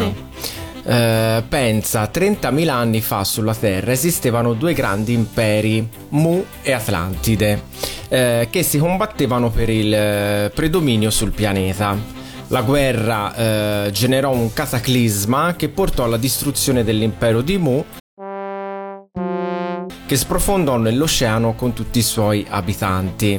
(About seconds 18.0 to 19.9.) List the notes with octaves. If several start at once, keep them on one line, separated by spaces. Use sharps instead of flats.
G3
F3 F#3